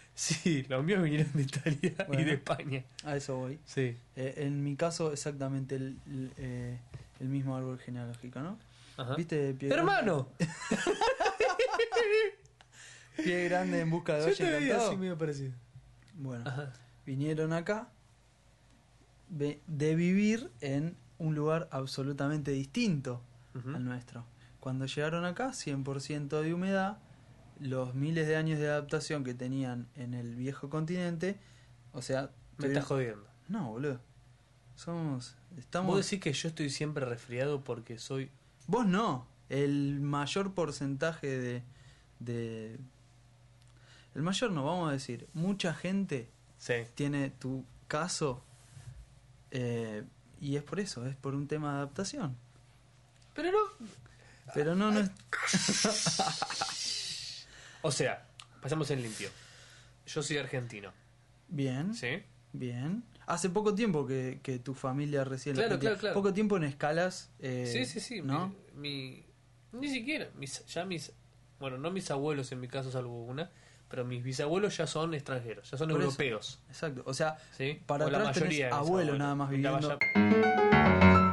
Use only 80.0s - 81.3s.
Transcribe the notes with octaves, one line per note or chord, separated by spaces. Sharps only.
C7
G#2
A3
F#5
G#4
D2
F#2
F#2
E6